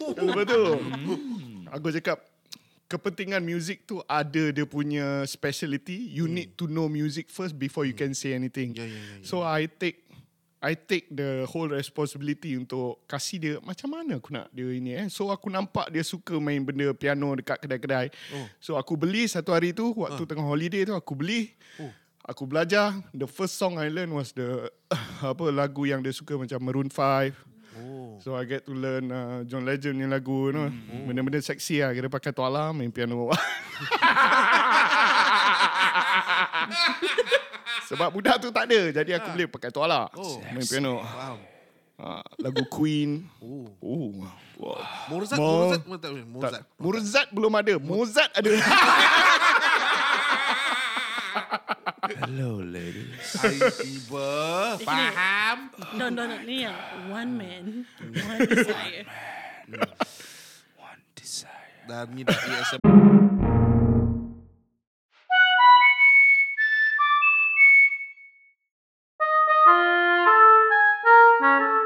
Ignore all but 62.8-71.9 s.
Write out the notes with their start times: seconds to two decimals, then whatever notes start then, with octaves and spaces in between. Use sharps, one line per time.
62.84 D3 F3 G3 G#3
63.39 F1 A#2
65.30 F#5
65.58 B5
65.81 C#7
65.97 C#7
66.58 A6
66.99 D6
67.22 E7
67.57 C#7
69.20 D#5
69.48 D#5
69.67 F4
70.27 A4
70.71 G#5
71.05 A#4
71.42 C#4
71.60 A4